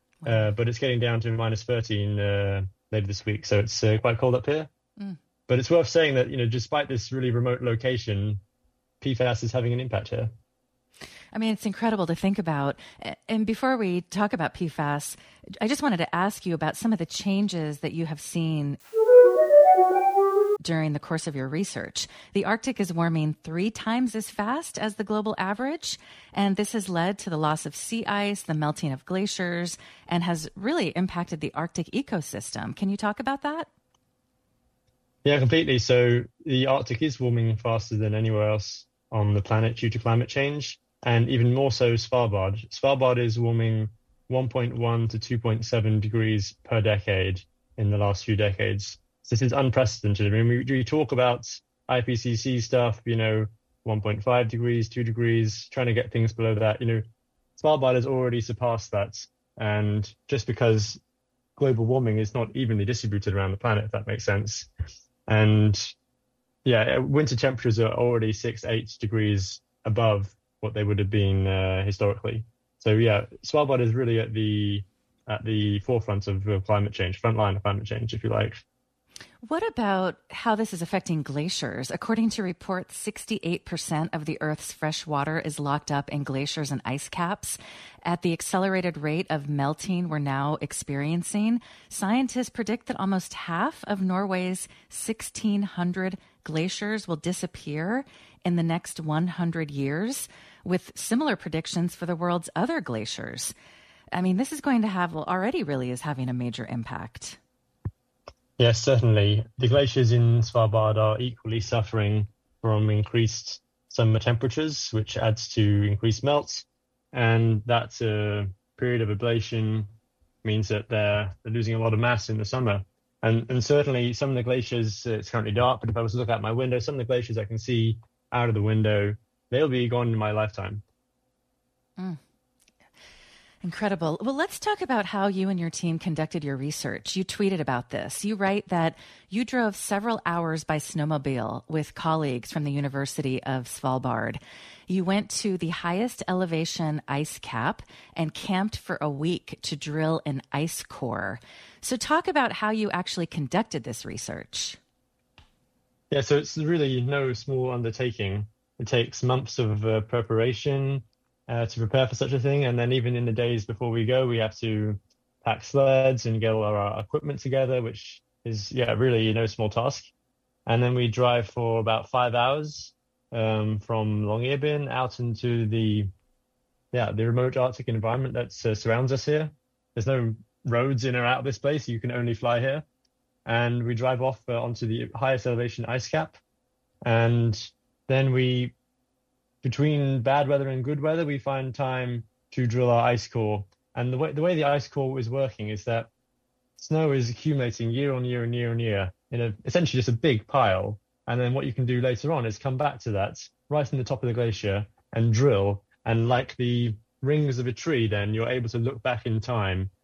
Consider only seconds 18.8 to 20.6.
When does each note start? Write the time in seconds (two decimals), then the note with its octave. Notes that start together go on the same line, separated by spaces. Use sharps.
18.93 A4
19.07 B4
19.23 F#4
19.37 D#5
19.50 D5
19.64 F#5
19.77 F#4
19.93 G5
20.14 G4
20.34 G#4